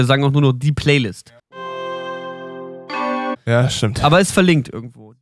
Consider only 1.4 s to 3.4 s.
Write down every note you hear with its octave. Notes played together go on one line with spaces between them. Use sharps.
C3 F3 C5
B3 D4 G4 C5 C#6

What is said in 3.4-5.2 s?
ja, stimmt. Aber ist verlinkt irgendwo.